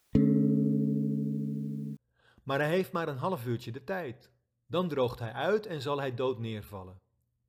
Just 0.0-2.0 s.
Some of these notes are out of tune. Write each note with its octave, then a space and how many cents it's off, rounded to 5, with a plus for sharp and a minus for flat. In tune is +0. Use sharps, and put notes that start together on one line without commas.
D3 +5 A3 -45 C#4 -35